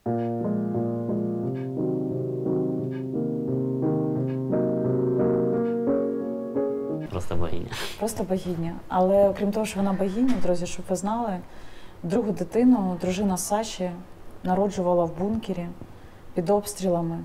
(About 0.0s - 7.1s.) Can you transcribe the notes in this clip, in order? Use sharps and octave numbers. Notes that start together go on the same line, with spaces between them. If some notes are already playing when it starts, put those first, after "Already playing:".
A#2
F3 G#3
A#2
F3 G#3
C3
D#3 F#3 C4 F#4
C3
D#3 F#3 C4 F#4
C3
D#3 A#3
C3
D#3 A#3
C3
F#3 A#3 D#4
C3
F#3 A#3 D#4
A#3
C#4 G#4 C#5
A#3
C#4 G#4 C#5
D#3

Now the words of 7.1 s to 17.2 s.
просто богиня. Просто богиня. Але окрім того, що вона богиня, друзі, щоб ви знали, другу дитину дружина Саші народжувала в бункері під обстрілами,